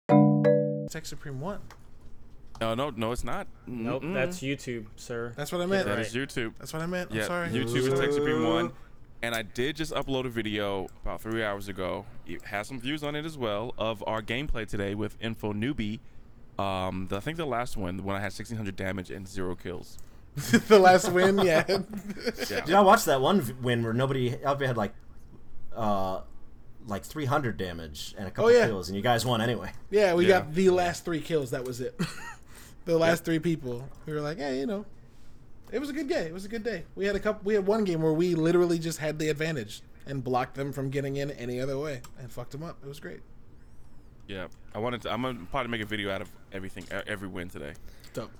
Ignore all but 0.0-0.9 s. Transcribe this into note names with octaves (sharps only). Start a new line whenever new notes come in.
D3 G#3 D4 D5 F#5
B4 D5